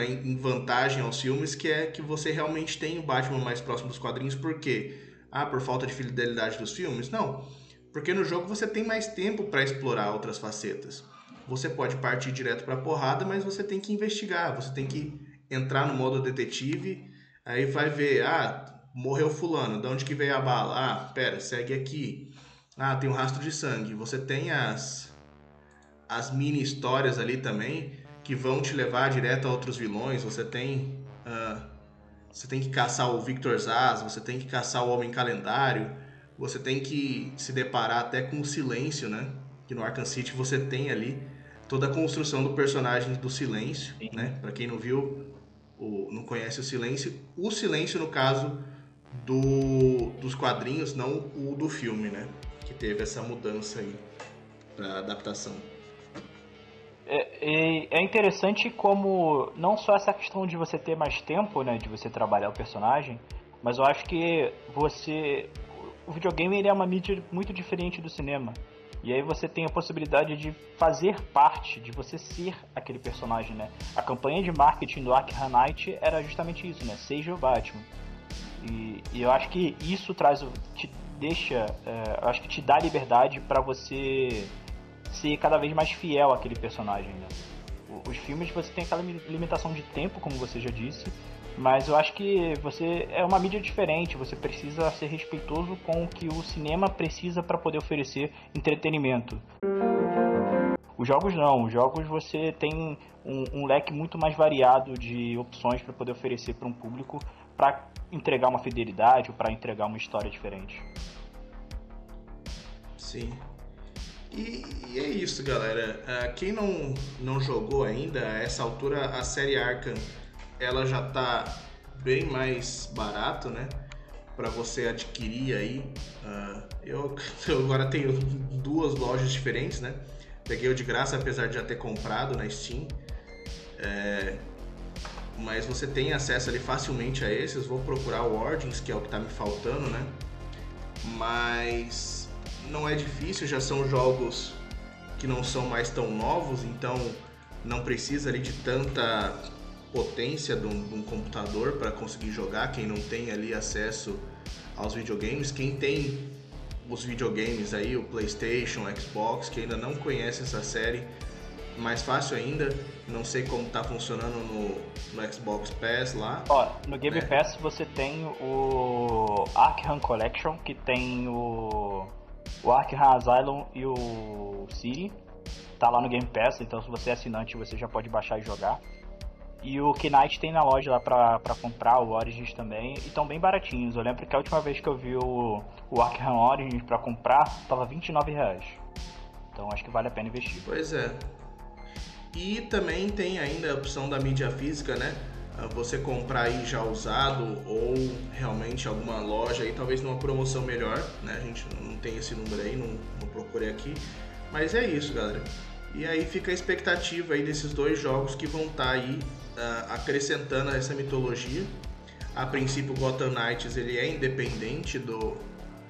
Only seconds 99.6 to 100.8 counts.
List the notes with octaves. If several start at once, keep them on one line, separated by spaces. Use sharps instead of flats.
G3
A#3 F4
F3
A#3 F4 C5
G2
F3 C4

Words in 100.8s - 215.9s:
Os jogos não, os jogos você tem um, um leque muito mais variado de opções para poder oferecer para um público para entregar uma fidelidade ou para entregar uma história diferente. Sim. E, e, é isso, galera. Uh, quem não, não jogou ainda, a essa altura a série Arkham ela já está bem mais barato, né? Para você adquirir aí. Uh, eu, eu, agora tenho duas lojas diferentes, né? Peguei o de graça, apesar de já ter comprado na Steam. É, mas você tem acesso ali facilmente a esses. Vou procurar o Origins, que é o que está me faltando, né? Mas não é difícil, já são jogos que não são mais tão novos, então não precisa ali de tanta potência de um, de um computador para conseguir jogar, quem não tem ali acesso aos videogames, quem tem os videogames aí, o PlayStation, o Xbox, que ainda não conhece essa série, mais fácil ainda, não sei como está funcionando no, no, Xbox Pass lá. Ó, no Game né? Pass você tem o Arkham Collection, que tem o, o Arkham Asylum e o City. Tá lá no Game Pass, então se você é assinante você já pode baixar e jogar. E o Knight tem na loja lá pra, pra comprar, o Origins também, e estão bem baratinhos. Eu lembro que a última vez que eu vi o, o Arkham Origins pra comprar, tava 29 reais. Então acho que vale a pena investir. Pois é. E também tem ainda a opção da mídia física, né? Ah, você comprar aí já usado ou realmente alguma loja aí, talvez numa promoção melhor, né? A gente não tem esse número aí, não, não procurei aqui. Mas é isso, galera. E aí fica a expectativa aí desses dois jogos que vão estar tá aí uh, acrescentando essa mitologia. A princípio, Gotham Knights ele é independente do